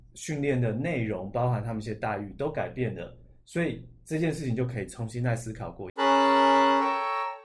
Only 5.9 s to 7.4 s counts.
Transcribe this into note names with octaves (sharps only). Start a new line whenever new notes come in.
C#4 G#4 A#4 A5 B5 F#6
A4 C#5 G5 A#5 E6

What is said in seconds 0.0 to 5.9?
训练的内容，包含他们一些待遇都改变了。所以这件事情就可以重新再思考过。